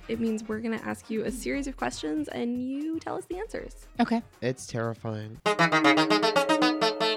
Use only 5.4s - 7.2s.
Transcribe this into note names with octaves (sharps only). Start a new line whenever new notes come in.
G#3
E3
D#3
C#3
D#3
G#3
A3
C#4
D#4
B3
A3
A3